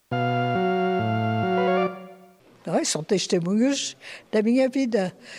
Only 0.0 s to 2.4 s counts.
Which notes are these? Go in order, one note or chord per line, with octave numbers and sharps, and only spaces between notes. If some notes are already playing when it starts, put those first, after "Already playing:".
B2 F5
F#3
A2
F#3
B4
C#5
D5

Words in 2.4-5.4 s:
Não é? São testemunhos da minha vida.